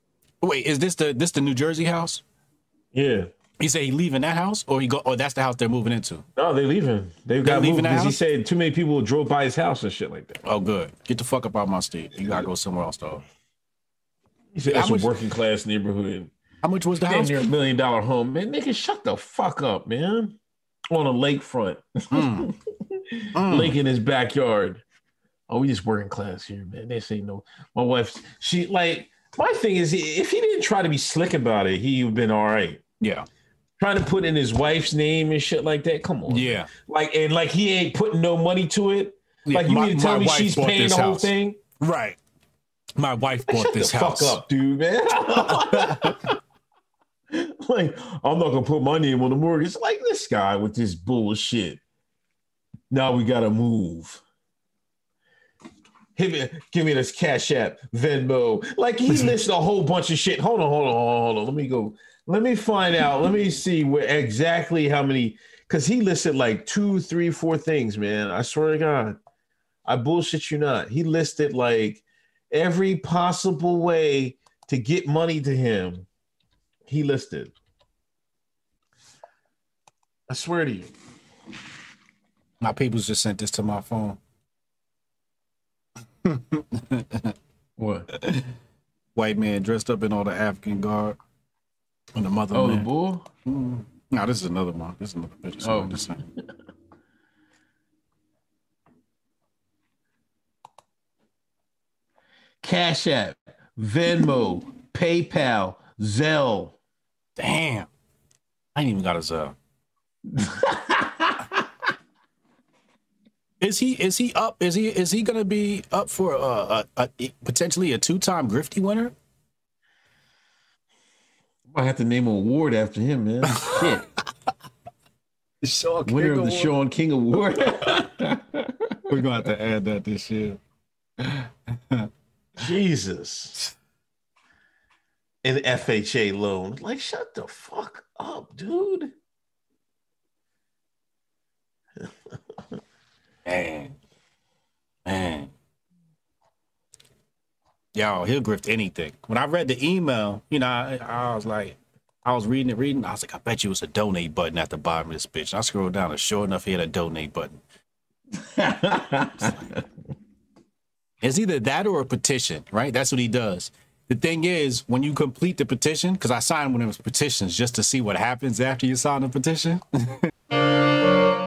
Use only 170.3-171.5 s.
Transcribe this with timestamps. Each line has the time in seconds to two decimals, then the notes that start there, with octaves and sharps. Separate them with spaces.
170.51 C#3 F3 A#3 D4
171.02 F#3 A#4